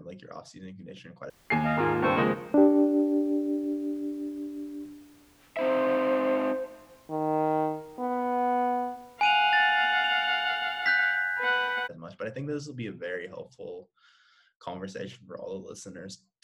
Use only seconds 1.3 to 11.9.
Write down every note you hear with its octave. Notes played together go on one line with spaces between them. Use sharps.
D#2 G#5 C7
D#5 F5
G#2 A#3 F4 G#4 A#4
G2 C4 B4 C5 G5 C#6 E6
F3 G#3 A#3
D4 G4
C4 D#4 C5 E5
D#3
B3
F5 F#5 G#5 D#7 F7
A6
F7
F#6 G6 B6
B4 F#5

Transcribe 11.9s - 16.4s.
as much. But I think this will be a very helpful conversation for all the listeners